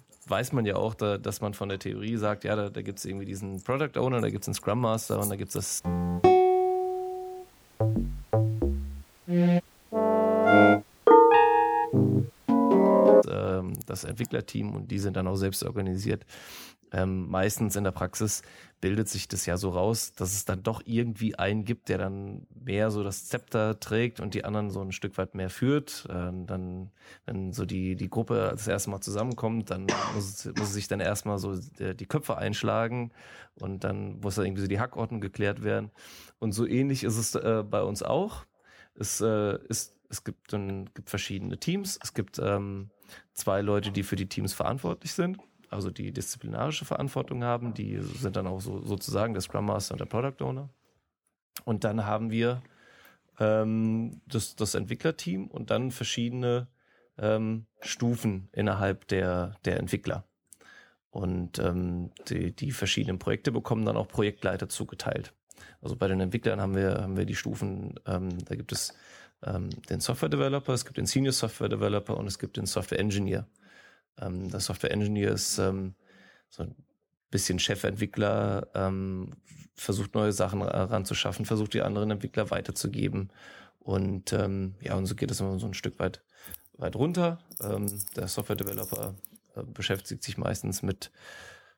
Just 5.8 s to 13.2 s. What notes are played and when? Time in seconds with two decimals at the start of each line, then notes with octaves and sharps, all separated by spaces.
5.85 F2
6.24 F#4
7.80 A2
7.96 F#1
8.33 A2
8.62 C#2
9.26 F3
9.93 G2 A3
10.46 G#2 F5
11.07 E4 A4 A#4
11.31 G#5 A#5
11.93 G#2 C3
12.49 A#3 C#4 B4
12.71 F#2 D#3 G3 G4 B5
12.86 C4 C#5
13.05 C3 G#3 A3 D4 G#4